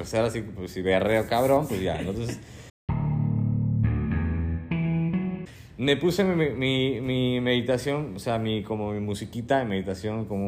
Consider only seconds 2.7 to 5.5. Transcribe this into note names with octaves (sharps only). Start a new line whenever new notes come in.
D1
D2
E2
E3
F#3